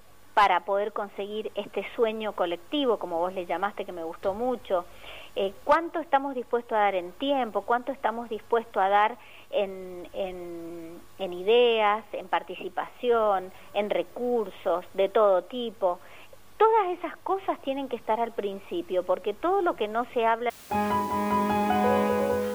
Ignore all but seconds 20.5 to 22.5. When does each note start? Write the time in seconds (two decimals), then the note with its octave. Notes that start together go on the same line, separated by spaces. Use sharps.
20.71 G#3 G#5
20.90 B5
21.10 G#3 B5
21.31 B5
21.50 G#5
21.70 F#5
21.84 B4
21.89 C#5
22.09 B4
22.20 C#5
22.29 B4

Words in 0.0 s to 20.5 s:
para poder conseguir este sueño colectivo, como vos le llamaste, que me gustó mucho, eh, cuánto estamos dispuestos a dar en tiempo, cuánto estamos dispuestos a dar en, en, en ideas, en participación, en recursos de todo tipo. Todas esas cosas tienen que estar al principio, porque todo lo que no se habla